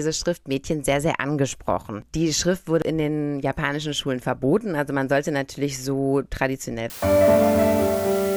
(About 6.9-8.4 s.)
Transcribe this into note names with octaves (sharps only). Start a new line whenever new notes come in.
G2 D5
E5
A3
F5
G2
E5
G3
G3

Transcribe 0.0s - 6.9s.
diese Schrift Mädchen sehr, sehr angesprochen. Die Schrift wurde in den japanischen Schulen verboten, also man sollte natürlich so traditionell